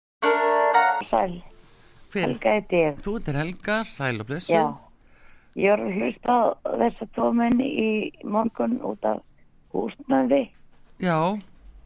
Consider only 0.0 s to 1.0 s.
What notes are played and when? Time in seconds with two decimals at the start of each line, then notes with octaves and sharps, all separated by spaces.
0.22 A3 D4 A#4
0.73 C#5 F5 F#5 A#5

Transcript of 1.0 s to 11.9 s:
sæl. Hver? Helga heiti ég. Þú ert Helga, sæl og blessu Já. Ég var að hlusta á þessa tóminn í morgun út af húsnaði, Já,